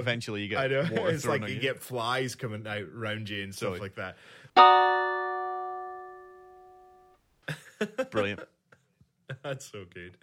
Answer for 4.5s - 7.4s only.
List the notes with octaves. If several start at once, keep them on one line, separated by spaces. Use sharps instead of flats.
F#4 D5 A#5 D#6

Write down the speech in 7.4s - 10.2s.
that. Brilliant. That's so good.